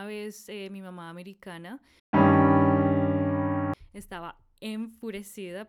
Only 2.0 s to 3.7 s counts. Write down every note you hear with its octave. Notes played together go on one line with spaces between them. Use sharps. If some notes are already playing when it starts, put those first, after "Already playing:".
G2 D#3 G3 C#4